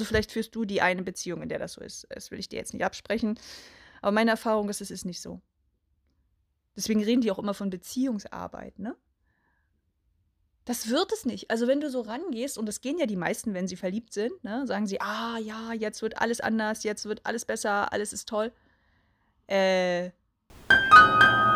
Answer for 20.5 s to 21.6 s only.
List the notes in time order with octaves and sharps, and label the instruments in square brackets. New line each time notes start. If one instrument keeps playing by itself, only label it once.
[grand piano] G6
D#6
F#6
G6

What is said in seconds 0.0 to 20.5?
vielleicht führst du die eine Beziehung, in der das so ist. Das will ich dir jetzt nicht absprechen. Aber meine Erfahrung ist, es ist nicht so. Deswegen reden die auch immer von Beziehungsarbeit, ne? Das wird es nicht. Also wenn du so rangehst, und das gehen ja die meisten, wenn sie verliebt sind, ne, sagen sie, ah ja, jetzt wird alles anders, jetzt wird alles besser, alles ist toll. Äh,